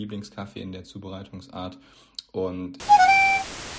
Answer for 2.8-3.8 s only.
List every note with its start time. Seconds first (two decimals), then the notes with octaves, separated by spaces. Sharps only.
2.89 G#5
2.98 F#5
3.06 G5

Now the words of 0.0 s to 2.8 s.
Lieblingskaffee in der Zubereitungsart. Und